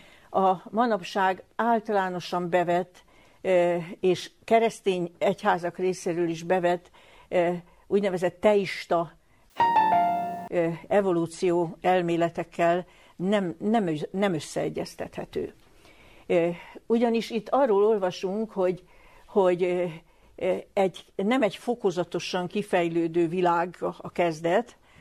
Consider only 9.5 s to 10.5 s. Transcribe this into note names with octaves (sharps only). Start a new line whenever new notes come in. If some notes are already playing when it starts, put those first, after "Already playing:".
A#5
A5
F5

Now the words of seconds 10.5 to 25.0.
evolúció elméletekkel nem, nem, nem összeegyeztethető. Ugyanis itt arról olvasunk, hogy, hogy egy, nem egy fokozatosan kifejlődő világ a kezdet,